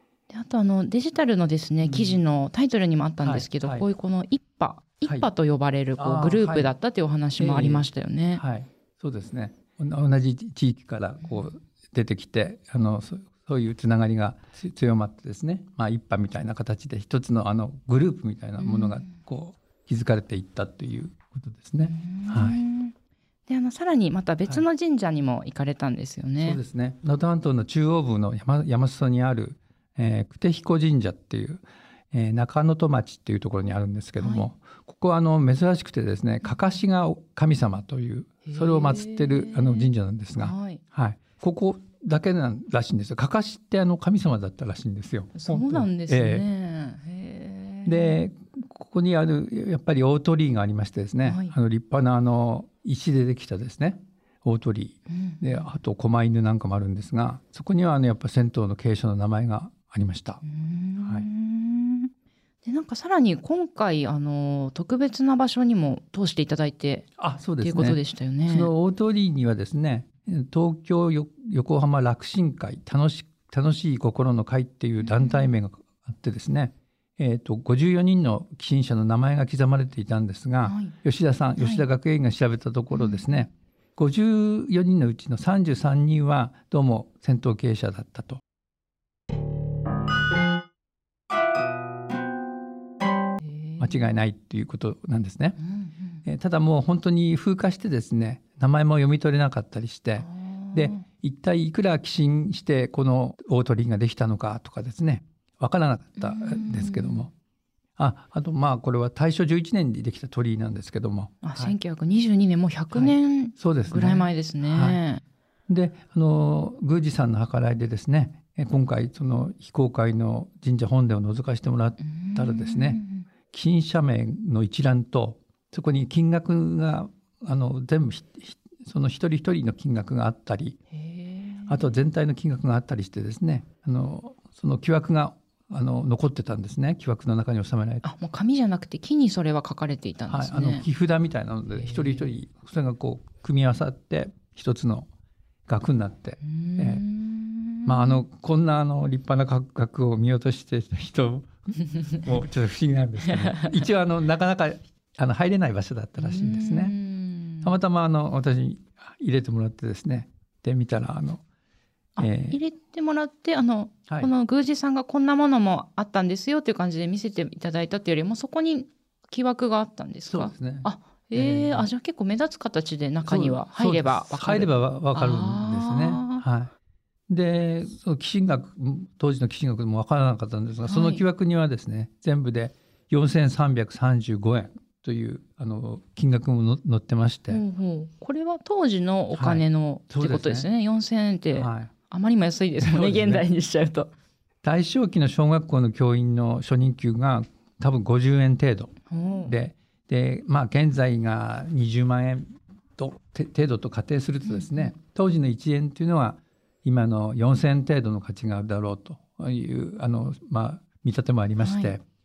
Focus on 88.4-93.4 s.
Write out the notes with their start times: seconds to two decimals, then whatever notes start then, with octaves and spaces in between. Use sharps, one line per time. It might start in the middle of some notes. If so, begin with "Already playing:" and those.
89.29 D1
89.85 G#1
90.08 D#6 F#6
90.31 F3 G#5 C7
91.30 E4 F4 E5 F#5 D6
91.55 B2 D#6
92.09 B3 C4
93.00 G3 C4 C#5 B5 C6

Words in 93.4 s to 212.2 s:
間違いないっていうことなんですね。うんうん、ただもう本当に風化してですね名前も読み取れなかったりしてで一体いくら寄進してこの大鳥居ができたのかとかですねわからなかったんですけども。あ、あとまあこれは大正11年にできた鳥居なんですけども。あ、はい、1922年もう100年 ぐらい前ですね。はい、で、あの、宮司さんの計らいでですね、今回その非公開の神社本殿を覗かせてもらったらですね、金社名の一覧と、そこに金額が、あの、全部その一人一人の金額があったり、あと全体の金額があったりしてですね、あの、その木枠があの残ってたんですね。木枠の中に収められてあもう紙じゃなくて木にそれは書かれていたんですね、はい、あの木札みたいなので一人一人それがこう組み合わさって一つの額になって、えー、まあ、あの、こんなあの、立派な価格を見落としてた人も、 ちょっと不思議なんですけど、一応あの、なかなか、あの、入れない場所だったらしいんですね。たまたまあの、私に入れてもらってですね、で、見たら、あの、えー、入れてもらって、あの、はい、この宮司さんがこんなものもあったんですよっていう感じで見せていただいたっていうよりも、そこに木枠があったんですか？そうですね。あ、えー、えー、あ、じゃあ結構目立つ形で中には入ればわかる。入ればわかるんですね。はい。で、その寄進額、当時の寄進額も分からなかったんですが、はい、その木枠にはですね、全部で 4335円というあの金額も載ってまして、うんう。ん、これは当時のお金の、はい、ってことですね。すね4000円って、はい、あまりにも安いですもんね、ね。現代にしちゃうと。大正期の小学校の教員の初任給が 多分50円程度。で、で、まあ現在が20万円 と程度と仮定するとですね、うん、当時の1円というのは 今の4000程度の価値があるだろうという、あの、まあ、見立てもありまして、はい、